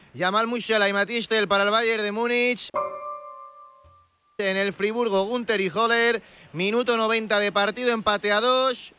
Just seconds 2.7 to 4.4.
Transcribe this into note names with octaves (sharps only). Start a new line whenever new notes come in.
C#5 D5 C6 D6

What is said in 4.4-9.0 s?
En el Friburgo, Gunter y Joder. Minuto 90 de partido, empate a dos.